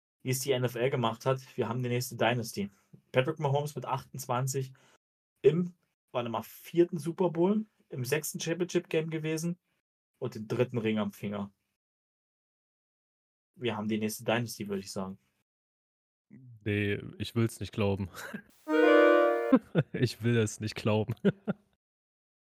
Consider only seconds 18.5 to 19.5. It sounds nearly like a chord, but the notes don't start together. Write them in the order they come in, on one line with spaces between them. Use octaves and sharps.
D#4 A#4 B4 F4 D5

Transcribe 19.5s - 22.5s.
ich will es nicht glauben.